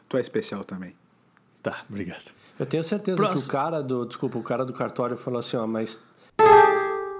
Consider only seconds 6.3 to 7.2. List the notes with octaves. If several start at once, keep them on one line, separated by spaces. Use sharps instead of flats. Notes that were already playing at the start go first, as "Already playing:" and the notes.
A4
G#4
G4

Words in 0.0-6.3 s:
Tu é especial também. Tá, obrigado. Eu tenho certeza Próximo. que o cara do. Desculpa, o cara do cartório falou assim, ó, mas